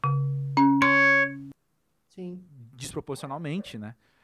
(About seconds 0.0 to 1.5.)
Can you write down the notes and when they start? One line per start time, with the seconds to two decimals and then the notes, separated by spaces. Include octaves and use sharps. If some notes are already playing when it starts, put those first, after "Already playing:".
0.04 C#3
0.57 C#4
0.82 C#5 C6